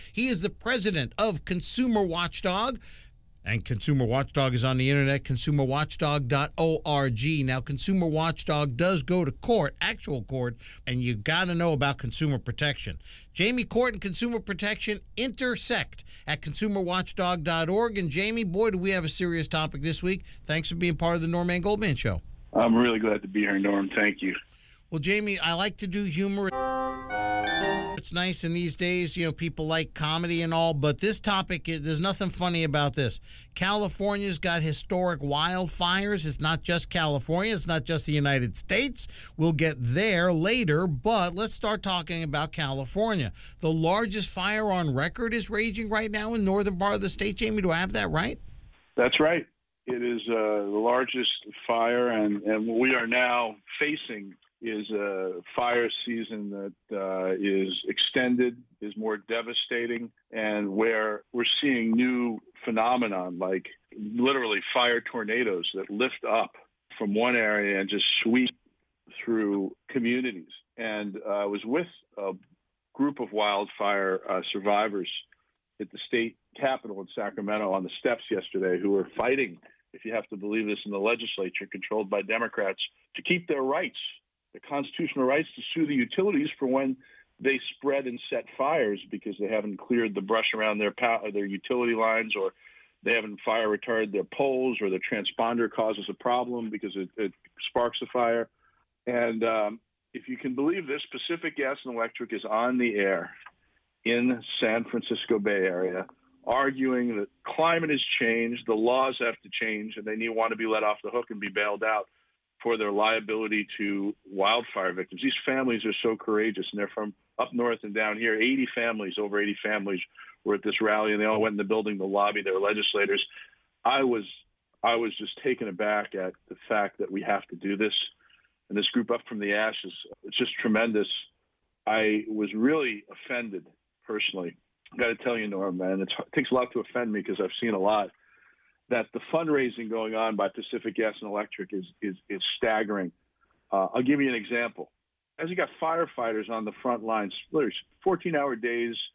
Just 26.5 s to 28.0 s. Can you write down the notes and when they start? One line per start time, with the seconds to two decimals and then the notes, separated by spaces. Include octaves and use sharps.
26.51 C4 G4
27.10 G#2 F#5
27.44 E2 G5 A6
27.61 G3 A#5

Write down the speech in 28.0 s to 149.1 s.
It's nice in these days. You know, people like comedy and all, but this topic, there's nothing funny about this. California's got historic wildfires. It's not just California, it's not just the United States. We'll get there later, but let's start talking about California. The largest fire on record is raging right now in northern part of the state. Jamie, do I have that right? That's right. It is uh, the largest fire, and, and we are now facing is a fire season that uh, is extended, is more devastating, and where we're seeing new phenomenon like literally fire tornadoes that lift up from one area and just sweep through communities. And uh, I was with a group of wildfire uh, survivors at the state capitol in Sacramento on the steps yesterday who were fighting, if you have to believe this, in the legislature controlled by Democrats to keep their rights the constitutional rights to sue the utilities for when they spread and set fires because they haven't cleared the brush around their power, their utility lines or they haven't fire retarded their poles or the transponder causes a problem because it, it sparks a fire. And um, if you can believe this, Pacific Gas and Electric is on the air in San Francisco Bay Area arguing that climate has changed, the laws have to change, and they need want to be let off the hook and be bailed out for their liability to wildfire victims. These families are so courageous, and they're from up north and down here. 80 families, over 80 families, were at this rally, and they all went in the building to lobby their legislators. I was, I was just taken aback at the fact that we have to do this, and this group up from the ashes. It's just tremendous. I was really offended personally. I got to tell you, Norm, man, it takes a lot to offend me because I've seen a lot that the fundraising going on by Pacific Gas and Electric is is, is staggering. Uh, I'll give you an example. As you got firefighters on the front lines, literally 14 hour days,